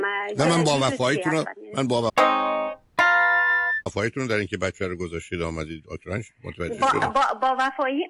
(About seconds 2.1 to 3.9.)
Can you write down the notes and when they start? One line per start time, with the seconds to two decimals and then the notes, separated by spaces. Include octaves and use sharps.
2.18 G#3 C4 D#4 C#5 D#5
2.99 F4 B4 F5 A#5 A6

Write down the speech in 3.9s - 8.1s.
وفاییتون در اینکه بچه رو گذاشتید آمدید اوکراین متوجه با, با, با وفایی